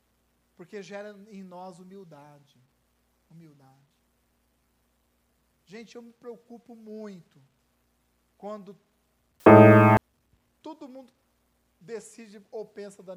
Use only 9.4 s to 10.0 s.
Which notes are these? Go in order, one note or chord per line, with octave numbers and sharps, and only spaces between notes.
A2 G#3 D#4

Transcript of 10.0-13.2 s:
todo mundo decide ou pensa da